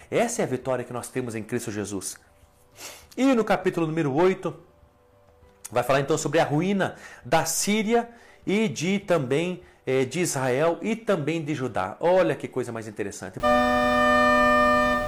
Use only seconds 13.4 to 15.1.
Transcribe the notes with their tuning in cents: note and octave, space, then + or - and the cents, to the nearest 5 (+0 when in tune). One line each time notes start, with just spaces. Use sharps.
B3 +0 D5 +40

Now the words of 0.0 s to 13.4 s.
Essa é a vitória que nós temos em Cristo Jesus. E no capítulo número 8, vai falar então sobre a ruína da Síria e de também de Israel e também de Judá. Olha que coisa mais interessante.